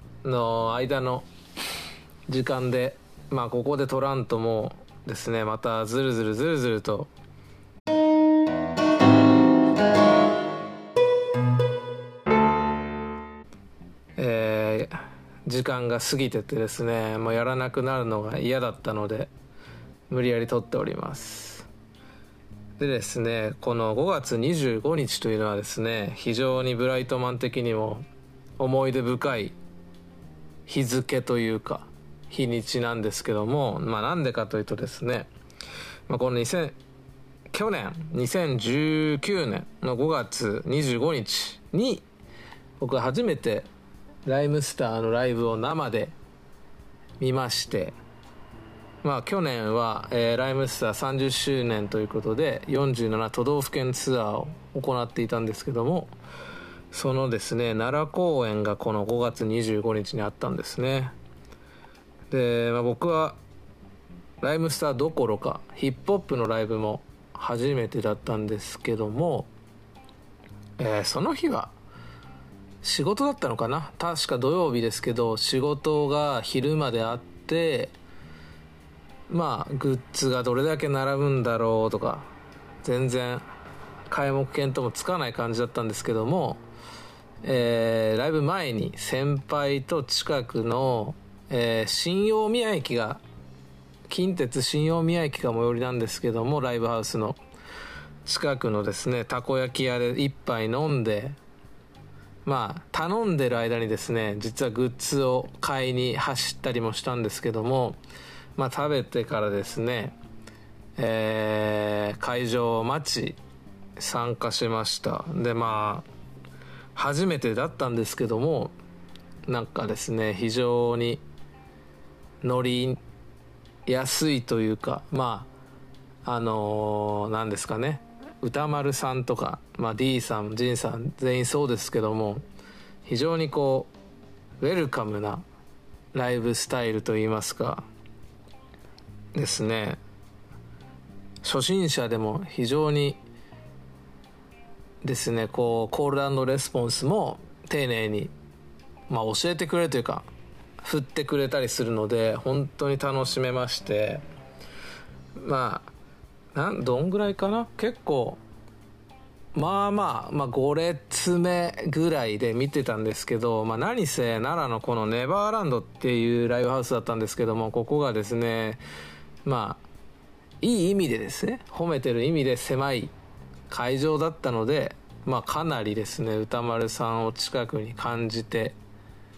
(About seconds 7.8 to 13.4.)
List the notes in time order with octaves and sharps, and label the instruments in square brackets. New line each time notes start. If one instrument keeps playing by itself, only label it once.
[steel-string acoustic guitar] D#4
E2
D#3 A3 D4 F#4
A2 D#3 E3 G3 C4 F#4
F2 G#3 E4
D#3 F#3 G#3 E4 F4
[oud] B4
B2
B4
[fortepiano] D2 A4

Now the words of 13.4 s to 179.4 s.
えー、時間が過ぎててですねもうやらなくなるのが嫌だったので無理やり撮っております。でですねこの5月25日というのはですね非常にブライトマン的にも 思い出深い日付というか日にちなんですけどもまあなんでかというとですね、まあ、この2000 去年2019年の5月25日に 僕は初めてライムスターのライブを生で見まして まあ去年は、えー、ライムスター30周年ということで47都道府県ツアーを 行っていたんですけども そのですね奈良公演がこの5月25日にあったんですね。で、まあ、僕はライムスターどころかヒップホップのライブも初めてだったんですけども、えー、その日は仕事だったのかな？確か土曜日ですけど仕事が昼まであってまあグッズがどれだけ並ぶんだろうとか全然皆目見当もつかない感じだったんですけども、えー、ライブ前に先輩と近くの、えー、新大宮駅が近鉄新大宮駅が最寄りなんですけどもライブハウスの近くのですねたこ焼き屋で一杯飲んでまあ、頼んでる間にですね、実はグッズを買いに走ったりもしたんですけども、まあ食べてからですね、えー、会場を待ち、参加しました。で、まあ、初めてだったんですけども、なんかですね、非常に乗りやすいというか、まあ、あのー、何ですかね、歌丸さんとか、まあ、D さん、ジンさん、全員そうですけども、非常にこう、ウェルカムなライブスタイルといいますか、ですね、初心者でも非常にですね、こう、コールレスポンスも丁寧に、まあ、教えてくれるというか、振ってくれたりするので、本当に楽しめまして、まあ、なんどんぐらいかな？結構 まあまあ、まあ5列目ぐらいで見てたんですけど、まあ何せ奈良のこのネバーランドっていうライブハウスだったんですけども、ここがですね、まあ、いい意味でですね、褒めてる意味で狭い会場だったので、まあかなりですね、歌丸さんを近くに感じて、